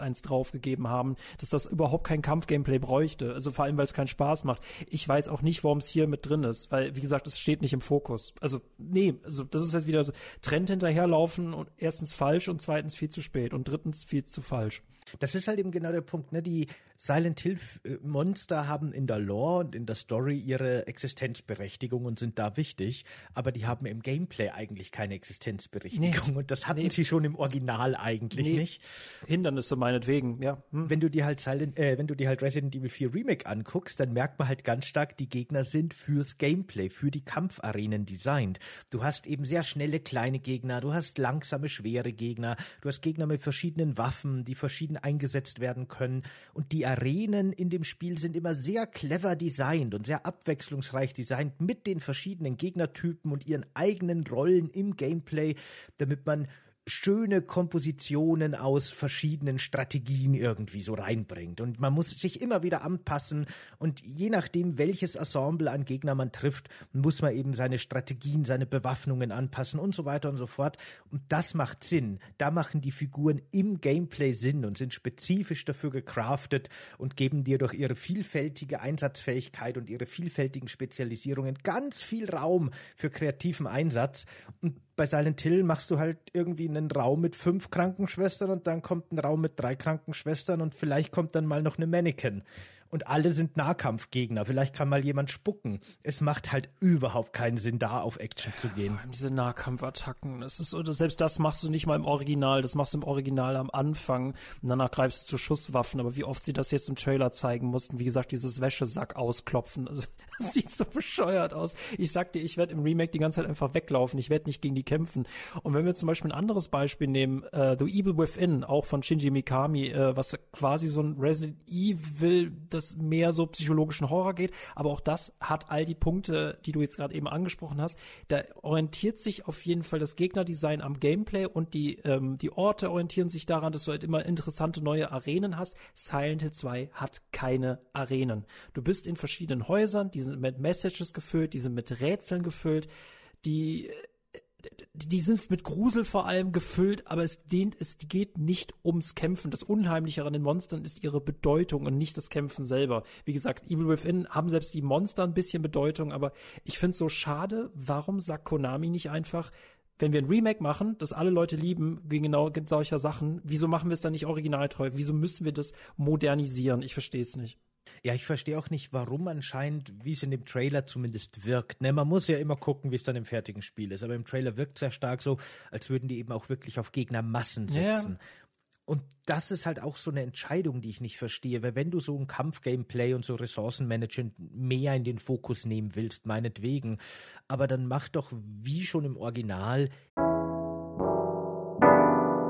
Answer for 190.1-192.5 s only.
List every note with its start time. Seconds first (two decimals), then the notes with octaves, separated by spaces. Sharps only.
190.17 E2 C#3 E3 C#4 E4
190.99 F#2 C#3 E3 G3
191.82 F#2 C#3 E3 G3 B3 D4